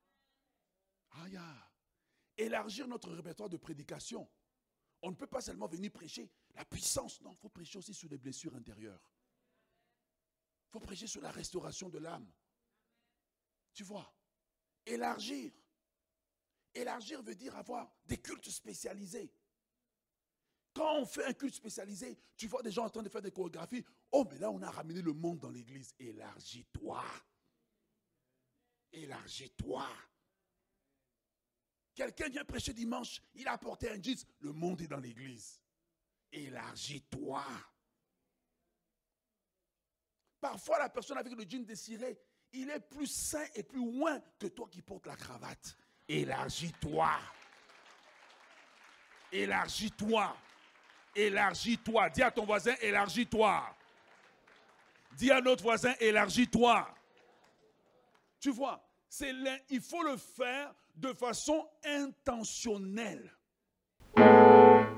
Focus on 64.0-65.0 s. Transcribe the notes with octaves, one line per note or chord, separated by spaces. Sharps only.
A2 G#3 B3 G#4 A4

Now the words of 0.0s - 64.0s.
Aïe élargir notre répertoire de prédication. On ne peut pas seulement venir prêcher la puissance, non, il faut prêcher aussi sur les blessures intérieures. Il faut prêcher sur la restauration de l'âme. Tu vois, élargir. Élargir veut dire avoir des cultes spécialisés. Quand on fait un culte spécialisé, tu vois des gens en train de faire des chorégraphies. Oh, mais là, on a ramené le monde dans l'église. Élargis-toi. Élargis-toi. Quelqu'un vient prêcher dimanche, il a apporté un jeans, le monde est dans l'église. Élargis-toi. Parfois, la personne avec le jean désiré, il est plus sain et plus loin que toi qui portes la cravate. Élargis-toi. Élargis-toi. Élargis-toi. Dis à ton voisin, élargis-toi. Dis à notre voisin, élargis-toi. Tu vois, il faut le faire de façon intentionnelle.